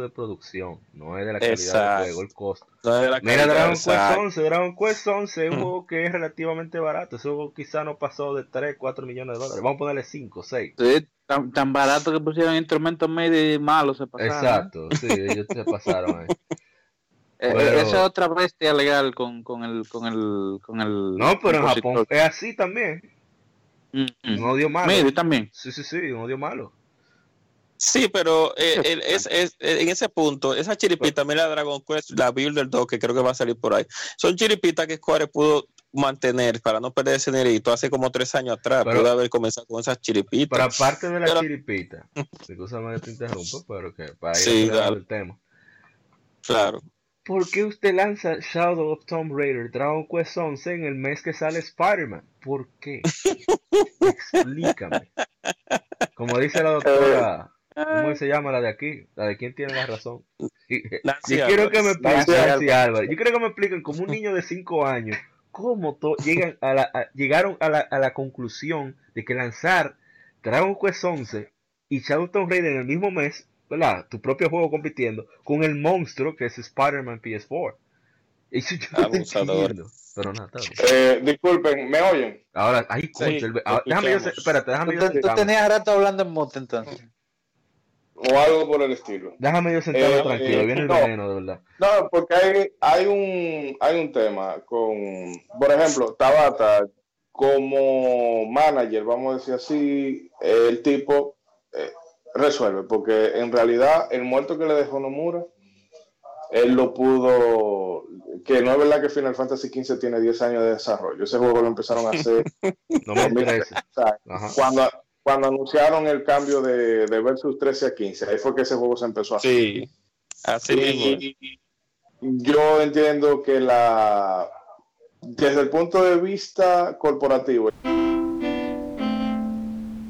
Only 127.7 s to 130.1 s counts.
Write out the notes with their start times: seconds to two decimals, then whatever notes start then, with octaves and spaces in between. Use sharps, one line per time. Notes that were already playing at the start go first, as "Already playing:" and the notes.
127.85 C4 E4
128.41 B3 D4
128.98 A3 C4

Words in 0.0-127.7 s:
de producción, no es de la calidad del juego, el costo. Mira, Dragon Quest 11, Dragon Quest 11 es un juego que es relativamente barato. Ese juego quizá no pasó de 3, 4 millones de dólares. Vamos a ponerle 5, 6. Sí, Tan, barato que pusieron instrumentos medio malos se pasaron. Exacto, sí, ellos se pasaron ahí. Eh, eh, esa es otra bestia legal con, con, el, con, el, con el. No, pero en Japón es así también. Mm, Un odio malo. Medio también. Sí, sí, sí, un odio malo. Sí, pero eh, es, es, en ese punto, esa chiripita, mira Dragon Quest, la Builder 2, que creo que va a salir por ahí, son chiripitas que Square pudo mantener para no perder ese dinerito hace como tres años atrás pero, pude haber comenzado con esas chiripitas pero aparte de la pero, chiripita discúlpame que te interrumpo pero que para ir a el tema claro ¿Por qué usted lanza Shadow of Tomb Raider Dragon Quest 11 en el mes que sale Spider-Man? ¿Por qué? Explícame. Como dice la doctora, ¿cómo se llama la de aquí? La de quién tiene la razón. Yo quiero que me expliquen, Yo quiero que me expliquen como un niño de 5 años cómo llegan a la, llegaron a la, a la, conclusión de que lanzar Dragon Quest 11 y Shadow Tomb Raider en el mismo mes, ¿verdad? Tu propio juego compitiendo con el monstruo que es Spider-Man PS4. Eso yo Abusador. No pero nada, eh, disculpen, ¿me oyen? Ahora, ahí, sí, ah, déjame yo, espérate, déjame yo. Tú, tú tenías rato hablando en moto entonces o algo por el estilo. Déjame yo sentarme eh, tranquilo, viene el veneno, de verdad. No, porque hay, hay, un, hay un tema con, por ejemplo, Tabata, como manager, vamos a decir así, el tipo eh, resuelve, porque en realidad el muerto que le dejó Nomura, él lo pudo, que no es verdad que Final Fantasy XV tiene 10 años de desarrollo, ese juego lo empezaron a hacer. no me interesa. Cuando, cuando anunciaron el cambio de, de, Versus 13 a 15. Ahí fue que ese juego se empezó a hacer. Sí, así mismo. Yo entiendo que la. Desde el punto de vista corporativo,